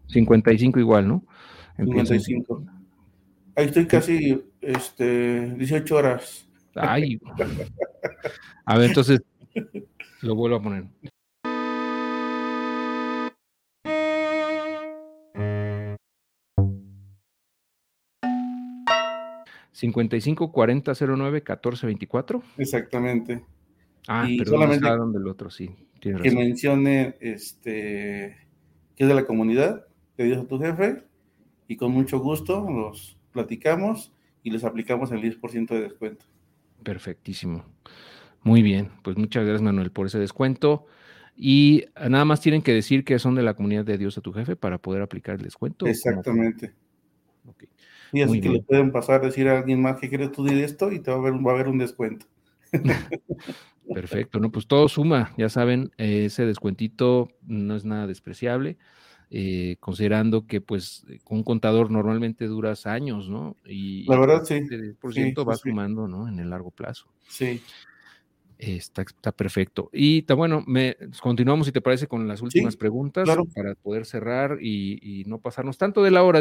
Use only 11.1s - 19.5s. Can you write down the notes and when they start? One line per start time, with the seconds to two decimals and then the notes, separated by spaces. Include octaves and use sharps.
11.45 B3 D#4 A4
13.86 D#4
15.35 G#2
16.58 G2
18.23 B3 F#5
18.87 E5 A#5 C#6